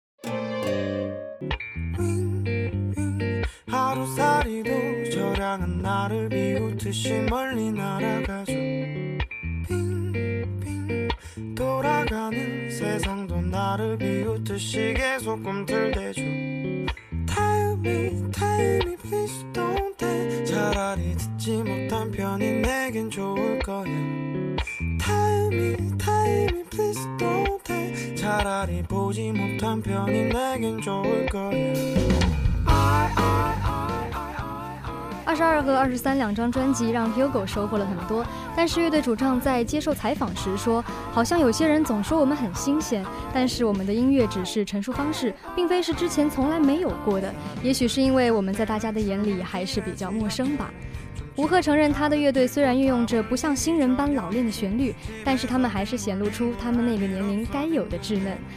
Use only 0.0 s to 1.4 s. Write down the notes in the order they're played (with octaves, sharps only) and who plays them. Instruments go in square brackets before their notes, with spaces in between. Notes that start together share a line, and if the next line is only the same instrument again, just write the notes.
[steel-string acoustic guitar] A#2 A3 [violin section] C5 D5
[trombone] G2 [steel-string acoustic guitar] C#5 D#5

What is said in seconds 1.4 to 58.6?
윙윙 하루살이도 저량은 나를 비웃듯이 멀리 날아가죠. 빙빙 돌아가는 세상도 나를 비웃듯이 계속 꿈틀대죠 네 타임이 비슷한데 차라리 듣지 못한 편이 내겐 좋을 거야. 타임이 타임이 비슷한데 차라리 보지 못한 편이 내겐 좋을 거야. I, I, 二十二和二十三两张专辑让 Hugo 收获了很多，但是乐队主唱在接受采访时说，好像有些人总说我们很新鲜，但是我们的音乐只是陈述方式，并非是之前从来没有过的。也许是因为我们在大家的眼里还是比较陌生吧。吴赫承认，他的乐队虽然运用着不像新人般老练的旋律，但是他们还是显露出他们那个年龄该有的稚嫩。